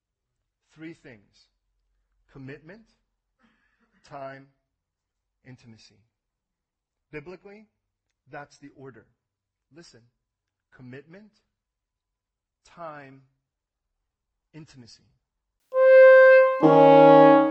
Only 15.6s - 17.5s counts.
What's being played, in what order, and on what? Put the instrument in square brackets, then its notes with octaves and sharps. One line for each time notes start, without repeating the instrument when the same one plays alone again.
[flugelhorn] C5
[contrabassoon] D#3 [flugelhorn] C#4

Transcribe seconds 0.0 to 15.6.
Three things commitment, time, intimacy. Biblically, that's the order. Listen commitment, time, intimacy.